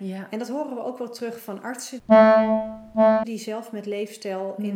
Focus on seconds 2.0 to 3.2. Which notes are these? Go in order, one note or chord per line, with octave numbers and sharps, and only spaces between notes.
A3
A3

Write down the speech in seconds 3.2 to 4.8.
die zelf met leefstijl in Mhm.